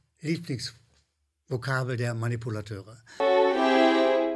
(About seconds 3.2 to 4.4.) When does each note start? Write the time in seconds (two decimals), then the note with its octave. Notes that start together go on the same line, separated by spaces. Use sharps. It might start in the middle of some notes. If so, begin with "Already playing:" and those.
Already playing: C#4 F#4 A4
3.55 C4 E4 G4 G#4 G5